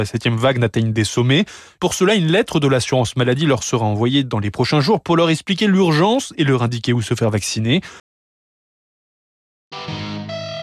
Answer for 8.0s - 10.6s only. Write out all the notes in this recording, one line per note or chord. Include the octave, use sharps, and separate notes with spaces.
B3 G4
G#2 D#3 G#3 D#4
D#5 E5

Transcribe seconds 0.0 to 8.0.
septième vague n'atteigne des sommets. Pour cela, une lettre de l'assurance maladie leur sera envoyée dans les prochains jours pour leur expliquer l'urgence et leur indiquer où se faire vacciner.